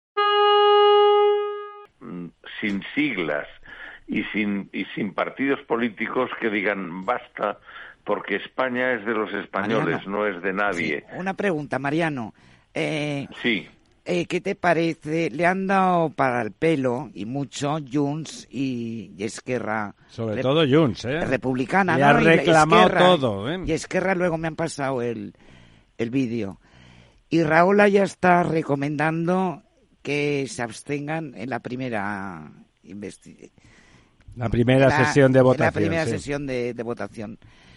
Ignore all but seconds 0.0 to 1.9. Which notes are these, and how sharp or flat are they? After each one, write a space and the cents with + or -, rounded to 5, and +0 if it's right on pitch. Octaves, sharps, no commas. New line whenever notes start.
G#4 -10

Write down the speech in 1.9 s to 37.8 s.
mm, sin siglas y sin, y sin partidos políticos que digan basta porque España es de los españoles, Mariano. no es de nadie. Sí, Una pregunta, Mariano. Eh, Sí. eh, ¿Qué te parece? Le han dado para el pelo y mucho Junts y, y Esquerra. Sobre todo Junts, ¿eh? Republicana, Le ¿no? ha Y reclamado Esquerra. todo, ¿eh? Y Esquerra luego me han pasado el, el vídeo. Y Raúl ya está recomendando que se abstengan en la primera La primera la- sesión de votación. La primera sí. sesión de, de votación.